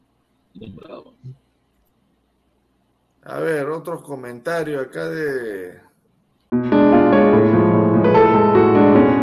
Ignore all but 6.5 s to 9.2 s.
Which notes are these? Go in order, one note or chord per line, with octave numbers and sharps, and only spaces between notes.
B2
G#3 D4
B2 F4
G#3 C#5
A2
F3 G#3
A2
F3 G#3
B4
A2 A4
G#3 A4
A2 F#4
G#3 D4
B2 C#4